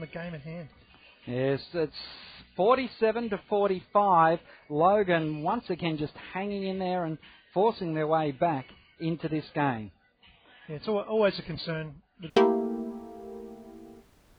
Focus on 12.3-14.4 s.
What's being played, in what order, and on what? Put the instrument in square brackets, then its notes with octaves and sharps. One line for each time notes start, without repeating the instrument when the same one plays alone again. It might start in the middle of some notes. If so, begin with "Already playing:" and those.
[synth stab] A3 A#3 E4 G4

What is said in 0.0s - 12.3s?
the game at hand. Yes, it's 47 to 45. Logan once again just hanging in there and forcing their way back into this game. Yeah, it's always a concern with